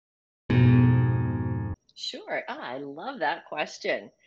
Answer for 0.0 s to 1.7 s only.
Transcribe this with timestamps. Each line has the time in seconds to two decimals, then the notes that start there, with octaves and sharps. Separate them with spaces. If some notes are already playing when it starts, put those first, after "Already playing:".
0.50 F2 G#2 B2